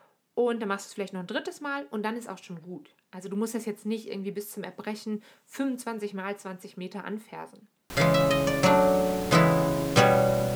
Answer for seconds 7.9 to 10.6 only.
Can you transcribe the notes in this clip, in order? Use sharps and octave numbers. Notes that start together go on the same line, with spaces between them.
C#3 E3 G#3 F5
E5
D#5
D5
F#3 A3 D4 D5
C#3 E3 G#3 B3 E4
B2 G3 B3 C#5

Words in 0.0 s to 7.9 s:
Und dann machst du es vielleicht noch ein drittes Mal und dann ist auch schon gut. Also du musst das jetzt nicht irgendwie bis zum Erbrechen 25 mal 20 Meter anfersen.